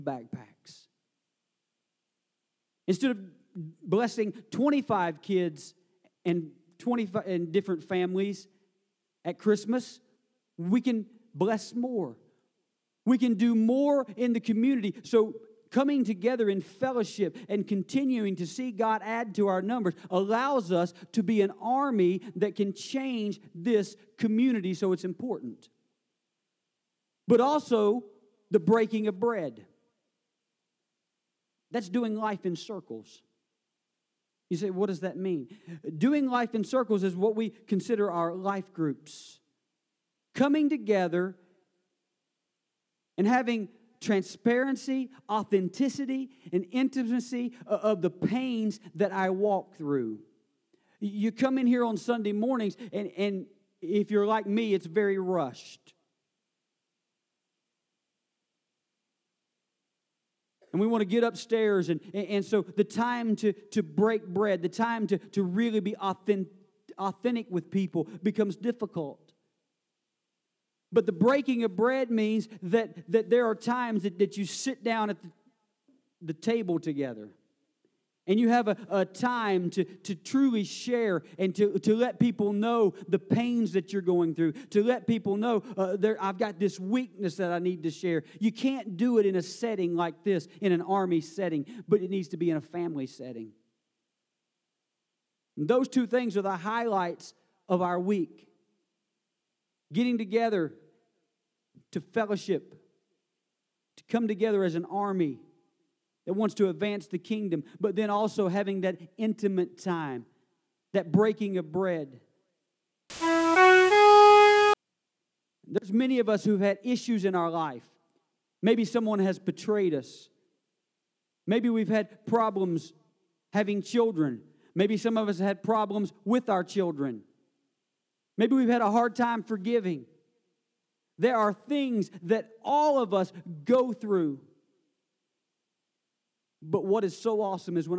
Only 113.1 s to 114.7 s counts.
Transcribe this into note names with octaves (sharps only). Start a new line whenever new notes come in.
E4
F#4
G#4